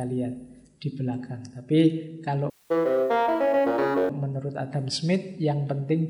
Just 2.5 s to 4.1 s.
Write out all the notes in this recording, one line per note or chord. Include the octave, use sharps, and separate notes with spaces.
E3
C3
A#3
E4
C#4
C#4
A#2
C#3
F#2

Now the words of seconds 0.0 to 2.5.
lihat di belakang. Tapi kalau